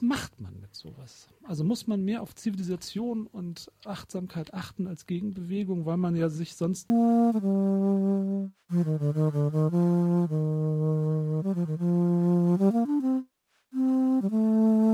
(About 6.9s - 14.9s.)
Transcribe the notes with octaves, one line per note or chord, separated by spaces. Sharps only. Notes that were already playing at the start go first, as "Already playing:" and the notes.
Already playing: A#3
A3
G3
F3
D#3
D3
D#3
D3
D#3
F3
D#3
G3
F3
D#3
F3
G3
A#3
D4
C4
C4
G3
A3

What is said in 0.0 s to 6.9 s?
macht man mit sowas? Also muss man mehr auf Zivilisation und Achtsamkeit achten als Gegenbewegung, weil man ja sich sonst